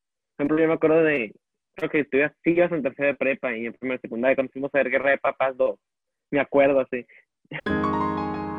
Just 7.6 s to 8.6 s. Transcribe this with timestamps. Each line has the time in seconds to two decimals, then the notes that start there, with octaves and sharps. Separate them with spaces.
7.66 F2 D#3 G#3 G#6
7.84 C#6
7.93 A#5
8.00 C6
8.17 G#5
8.34 G#5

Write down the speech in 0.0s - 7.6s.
Por ejemplo, yo me acuerdo de, creo que tú sí ibas en tercera de prepa y en primera secundaria cuando fuimos a ver Guerra de Papas 2. Me acuerdo así.